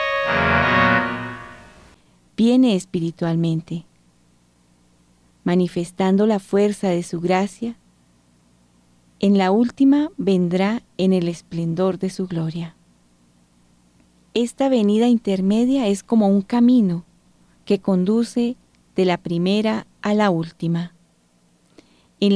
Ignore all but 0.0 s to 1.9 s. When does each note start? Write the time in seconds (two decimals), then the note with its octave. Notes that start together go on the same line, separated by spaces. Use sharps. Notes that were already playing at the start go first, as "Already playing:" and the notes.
Already playing: C#5 D#5
0.24 E2 C#3 F#3 A#3
0.61 A#2 F#3 B3 C#5 D#5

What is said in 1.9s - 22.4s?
viene espiritualmente, manifestando la fuerza de su gracia. En la última vendrá en el esplendor de su gloria. Esta venida intermedia es como un camino que conduce de la primera a la última. En